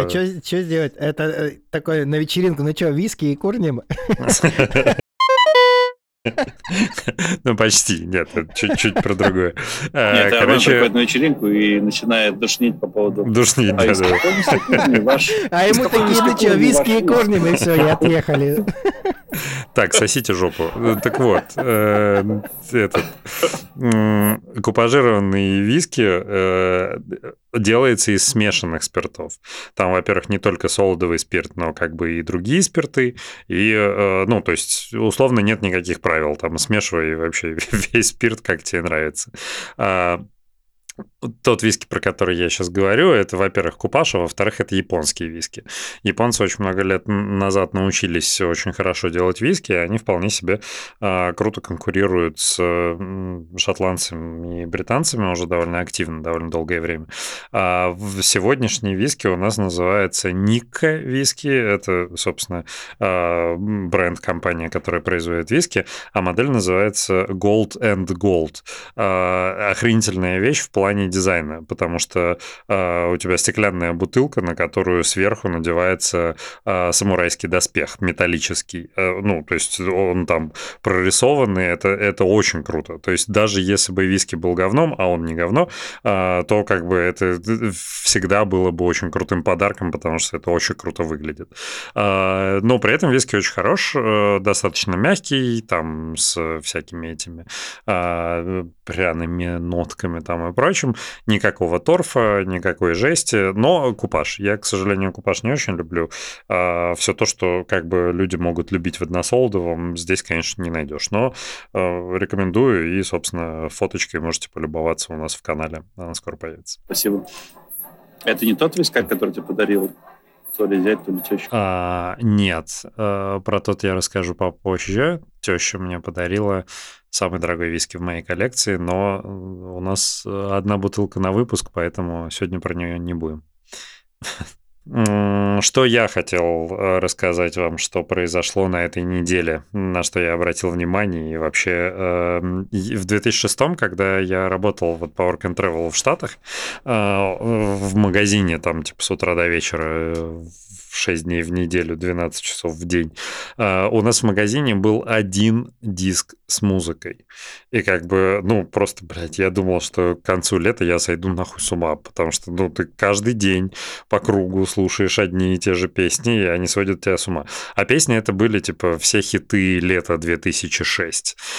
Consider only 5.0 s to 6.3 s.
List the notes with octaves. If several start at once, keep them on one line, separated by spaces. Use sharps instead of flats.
C6
C5
B5
D#5
B4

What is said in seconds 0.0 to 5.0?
Да. Что сделать? Это э, такое на вечеринку, ну что, виски и курнем?